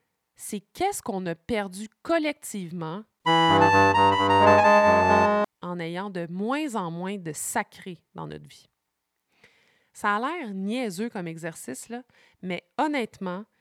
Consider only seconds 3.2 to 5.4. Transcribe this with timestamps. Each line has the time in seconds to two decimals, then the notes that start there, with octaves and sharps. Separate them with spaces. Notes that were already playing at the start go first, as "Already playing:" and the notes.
3.26 E3 B5
3.49 G2
3.61 A5
3.72 G2
3.94 G2 A#5
4.11 B5
4.18 G2
4.29 A#5
4.40 G#3
4.46 A5
4.57 G#5
4.64 G#3 A5
4.86 F#2
5.09 G#3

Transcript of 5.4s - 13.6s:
en ayant de moins en moins de sacré dans notre vie? Ça a l'air niaiseux comme exercice, mais honnêtement,